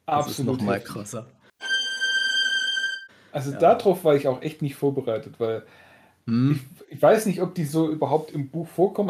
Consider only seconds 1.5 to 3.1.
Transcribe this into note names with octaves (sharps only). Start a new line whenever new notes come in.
G6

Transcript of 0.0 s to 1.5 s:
das ist absolut noch mal krasser.